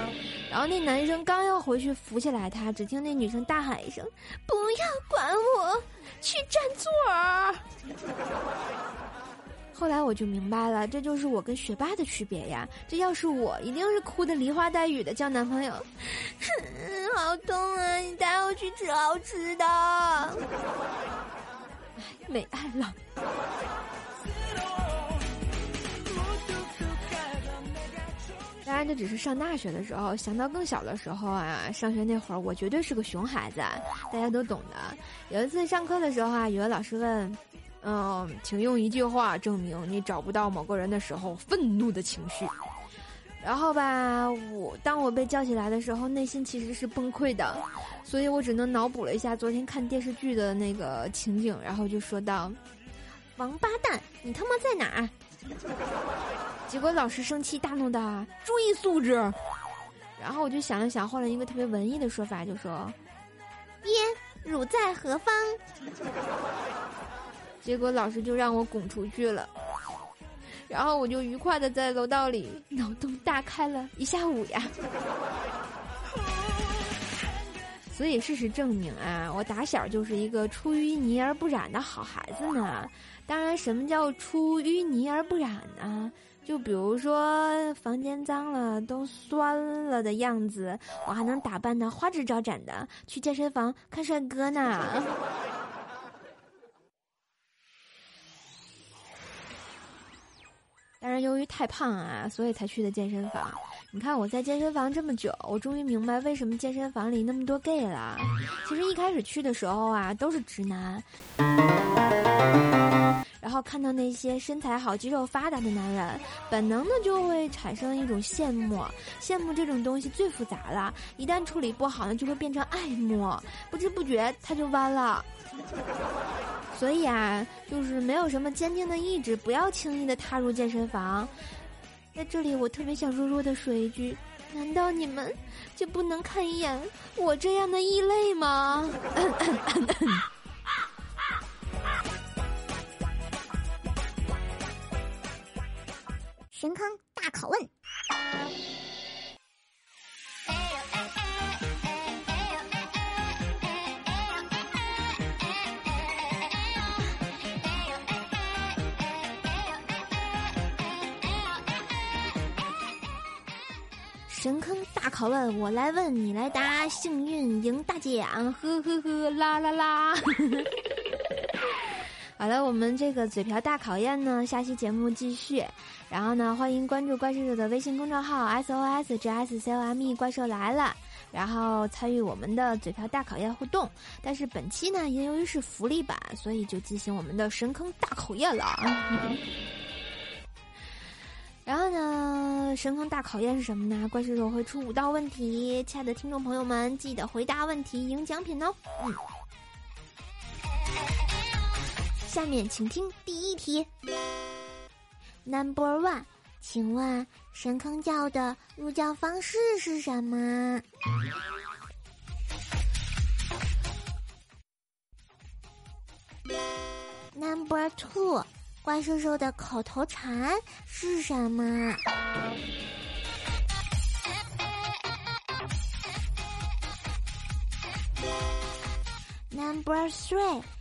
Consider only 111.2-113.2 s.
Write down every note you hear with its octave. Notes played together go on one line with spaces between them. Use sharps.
D3
D#3
F3
G3
A#2 A#3
G#3
A#2 A#3
C3 C4
D3 D4
C3 C4
C3 C4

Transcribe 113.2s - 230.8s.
然后看到那些身材好、肌肉发达的男人，本能的就会产生一种羡慕。羡慕这种东西最复杂了，一旦处理不好呢，就会变成爱慕，不知不觉他就弯了。所以啊，就是没有什么坚定的意志，不要轻易的踏入健身房。在这里，我特别想弱弱的说一句：难道你们就不能看一眼我这样的异类吗？神坑大拷问。神坑大拷问，我来问你来答，幸运赢大奖，呵呵呵，啦啦啦。好了，我们这个嘴瓢大考验呢，下期节目继续。然后呢，欢迎关注怪兽兽的微信公众号 S O S G S C O M E，怪兽来了，然后参与我们的嘴瓢大考验互动。但是本期呢，也由于是福利版，所以就进行我们的神坑大考验了。然神坑大考验是什么呢？怪兽手会出五道问题，亲爱的听众朋友们，记得回答问题赢奖品哦。下面请听第一题。Number one，请问神坑教的入教方式是什么？Number two。怪兽兽的口头禅是什么？Number three，